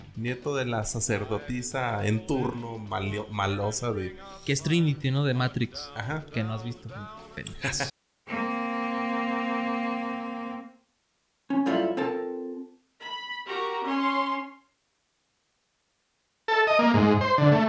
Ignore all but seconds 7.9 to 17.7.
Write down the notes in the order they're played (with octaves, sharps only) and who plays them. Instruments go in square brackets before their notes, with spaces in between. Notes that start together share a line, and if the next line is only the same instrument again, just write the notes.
[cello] A#3 C4
[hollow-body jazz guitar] C#4
F#2 G3 E4 F4 A4 B5
C4 F4 A4 A#4 A5
[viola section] B5
F#4 G4 A#4 A#5
C#4 C#5 C6
[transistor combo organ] A4
D#5
A#3
G#2
C5
D3
A3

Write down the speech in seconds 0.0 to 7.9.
Nieto de la sacerdotisa en turno, malio- malosa de. Que es Trinity, ¿no? De Matrix. Ajá. Que no has visto.